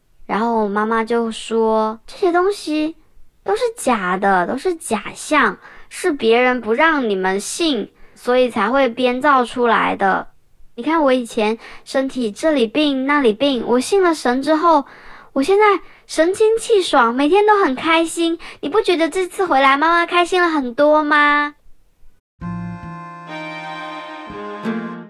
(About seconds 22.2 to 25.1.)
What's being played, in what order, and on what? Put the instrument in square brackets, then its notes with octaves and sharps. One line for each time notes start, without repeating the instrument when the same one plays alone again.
[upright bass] A1 F3 [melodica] D4 F4 C5
[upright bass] E3
[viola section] D#4 G5
[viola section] G#3 [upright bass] D#4
[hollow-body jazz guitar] F3 A3 A#3